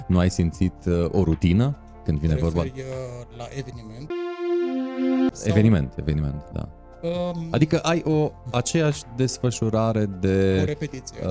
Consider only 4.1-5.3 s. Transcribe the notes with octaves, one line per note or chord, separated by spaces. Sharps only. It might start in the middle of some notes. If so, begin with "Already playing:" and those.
Already playing: F4
C4
F4